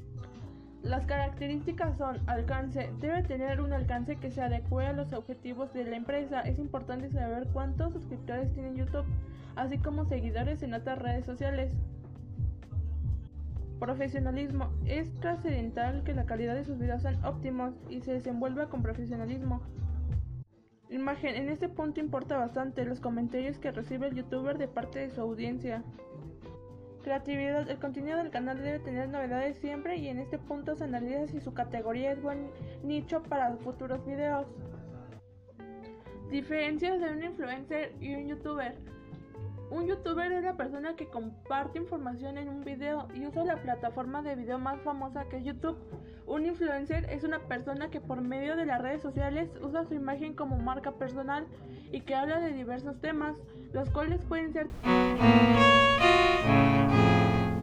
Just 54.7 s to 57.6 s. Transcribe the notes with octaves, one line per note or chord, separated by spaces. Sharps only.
F#3 B3
A2 A#3 B3
C#5
F4 F#4 D#5
A2 C#3
F2 A2 G#4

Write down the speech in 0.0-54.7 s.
Las características son alcance. Debe tener un alcance que se adecue a los objetivos de la empresa. Es importante saber cuántos suscriptores tiene YouTube, así como seguidores en otras redes sociales. Profesionalismo. Es trascendental que la calidad de sus videos sean óptimos y se desenvuelva con profesionalismo. Imagen. En este punto importa bastante los comentarios que recibe el youtuber de parte de su audiencia. Creatividad. El contenido del canal debe tener novedades siempre y en este punto se analiza si su categoría es buen nicho para futuros videos. Diferencias de un influencer y un youtuber. Un youtuber es la persona que comparte información en un video y usa la plataforma de video más famosa que es YouTube. Un influencer es una persona que por medio de las redes sociales usa su imagen como marca personal y que habla de diversos temas, los cuales pueden ser